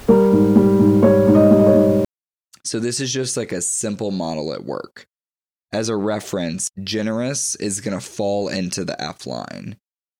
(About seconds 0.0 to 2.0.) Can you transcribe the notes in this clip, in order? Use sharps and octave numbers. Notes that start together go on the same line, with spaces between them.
G3 A#4
G#2
G3
G#2
G3 C#5
G#2
D#5
G3
D#5
C#5
G#2